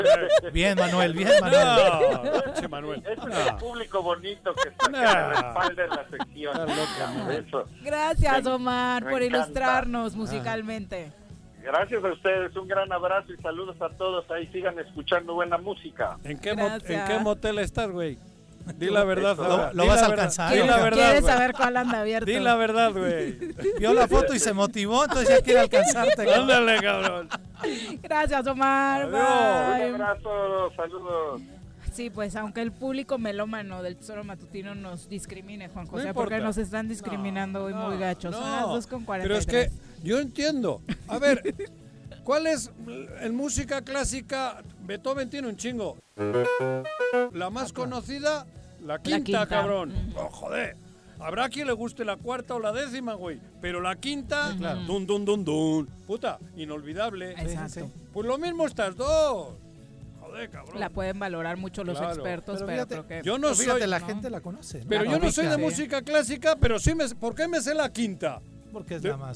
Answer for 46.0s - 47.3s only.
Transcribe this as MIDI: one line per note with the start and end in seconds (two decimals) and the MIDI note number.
46.19 46.30 44
46.33 46.42 47
46.45 46.56 71
46.60 46.77 48
46.85 46.98 75
46.99 47.10 71
47.12 47.24 59